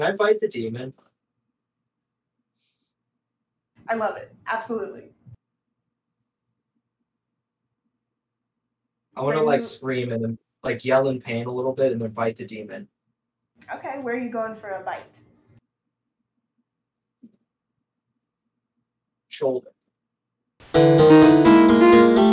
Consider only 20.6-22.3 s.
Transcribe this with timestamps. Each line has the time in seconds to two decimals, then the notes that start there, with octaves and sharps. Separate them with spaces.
20.75 D3 E3
20.98 D#3 F3
21.10 D#4
21.22 D3 E3
21.45 G#3 A#3 E4
21.69 G#3 A#3
21.81 F4
21.92 G#3 A#3
22.16 G3 A3